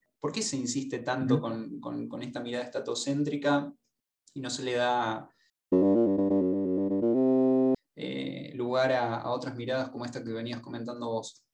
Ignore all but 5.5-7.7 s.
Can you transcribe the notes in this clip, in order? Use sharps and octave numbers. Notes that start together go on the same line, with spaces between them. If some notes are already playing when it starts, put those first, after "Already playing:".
F#2
G2
A#2
G2
G2
G2
F#2
G2
F#2
G2
G2
A#2
C3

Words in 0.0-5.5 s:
¿por qué se insiste tanto con, con, con, esta mirada estatocéntrica y no se le da